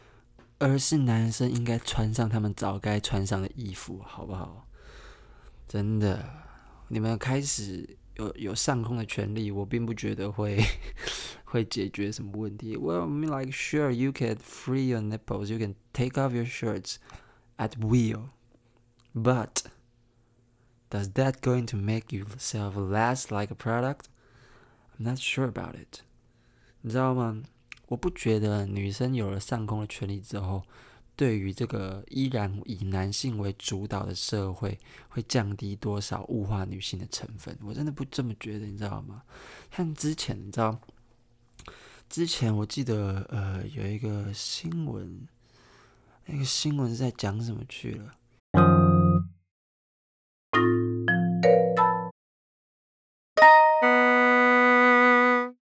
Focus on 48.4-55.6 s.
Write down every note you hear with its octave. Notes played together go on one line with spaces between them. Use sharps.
F#2 D#3 F3 D#6
A2 C4 D#4 F4 A6 A#6
F3
A#4 B4 C#5 D5 F5
A5 B5 E6 A6
D#5 A#5
B3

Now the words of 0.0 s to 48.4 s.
而是男生应该穿上他们早该穿上的衣服，好不好？真的，你们开始有有上空的权利，我并不觉得会会解决什么问题。Well, I mean, like, sure, you can free your nipples, you can take off your shirts at will, but does that going to make yourself less like a product? I'm not sure about it. 你知道吗？我不觉得女生有了上空的权利之后，对于这个依然以男性为主导的社会，会降低多少物化女性的成分。我真的不这么觉得，你知道吗？像之前，你知道，之前我记得呃有一个新闻，那个新闻是在讲什么去了？